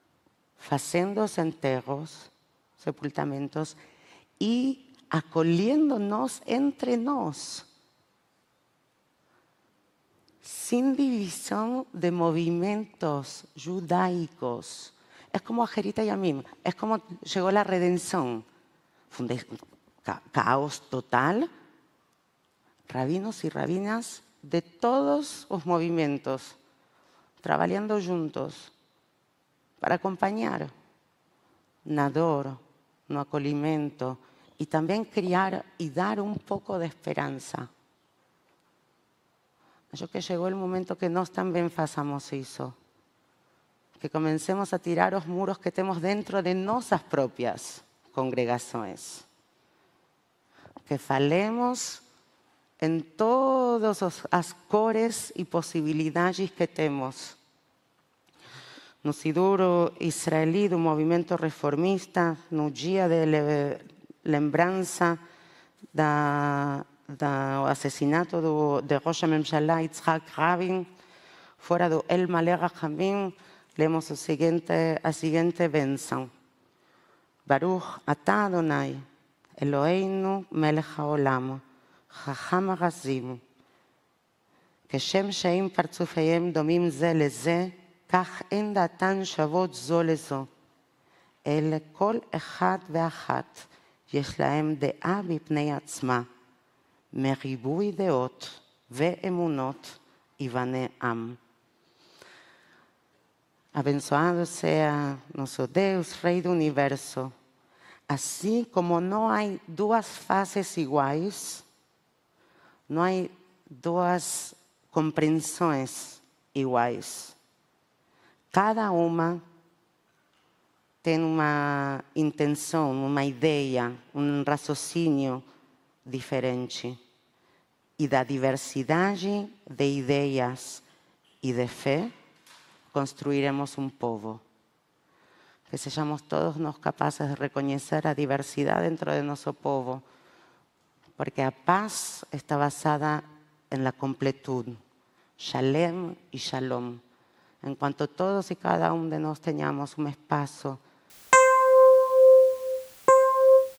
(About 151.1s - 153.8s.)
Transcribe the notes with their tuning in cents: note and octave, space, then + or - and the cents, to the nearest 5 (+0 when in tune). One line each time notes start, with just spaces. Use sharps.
C5 -5
C5 +15